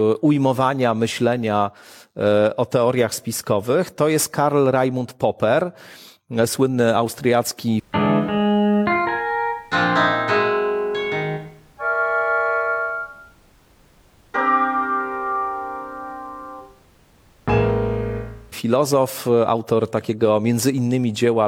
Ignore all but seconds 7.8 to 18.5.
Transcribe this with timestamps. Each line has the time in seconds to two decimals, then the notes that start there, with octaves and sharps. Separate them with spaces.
7.94 D3 E3 G#3 D4
8.28 G#3
8.87 F4
9.07 A#4 G#5
9.72 A#2 F3 C4 D4
9.95 D#4 E4
10.28 F#3 G#3 E4
10.95 C#5
11.12 D#3
11.80 A#4 D5 E5 G#5 C#6 F6
14.34 C4 D4 G4 A#4
17.48 A1 G#3 A#3 G#5 E7